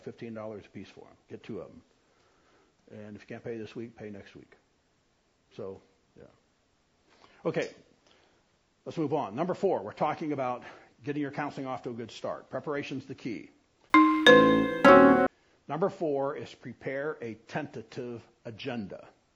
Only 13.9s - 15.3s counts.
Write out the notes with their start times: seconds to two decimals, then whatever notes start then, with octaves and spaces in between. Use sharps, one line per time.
13.94 D#4
14.27 A1 B4 C5
14.84 D#1 C4 C#4 F#4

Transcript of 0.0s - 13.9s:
fifteen dollars a piece for them. Get two of them. And if you can't pay this week, pay next week. So, yeah. Okay, let's move on. Number four, we're talking about getting your counseling off to a good start. Preparation's the key.